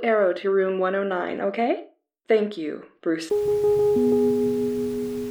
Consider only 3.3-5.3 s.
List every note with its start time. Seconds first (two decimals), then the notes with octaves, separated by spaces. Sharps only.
3.31 G#4
3.48 G#4
3.64 G#4
3.79 G#4
3.96 B3
4.12 G#4